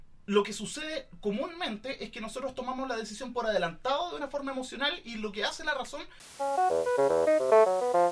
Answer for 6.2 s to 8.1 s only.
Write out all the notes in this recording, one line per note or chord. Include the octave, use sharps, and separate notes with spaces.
C#4
F#4
E2
B4
C#3
E2
D#4
C3
A3
F#3
B3
F3